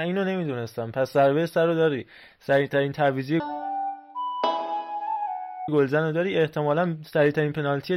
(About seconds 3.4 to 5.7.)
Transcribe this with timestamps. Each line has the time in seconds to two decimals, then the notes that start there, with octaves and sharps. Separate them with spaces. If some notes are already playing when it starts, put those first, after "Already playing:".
Already playing: D4
3.48 F#5
3.59 G5
4.15 B5
4.43 E4 G#5
4.71 G#5
4.99 G#5
5.07 A5
5.16 G#5
5.27 F#5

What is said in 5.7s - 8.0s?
گلزن رو داری. احتمالا سریع ترین پنالتی